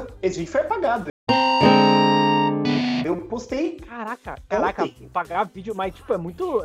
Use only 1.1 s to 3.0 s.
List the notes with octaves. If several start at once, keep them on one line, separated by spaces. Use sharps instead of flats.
C4 A5 A#5
D3 G#3 C4
D2 B3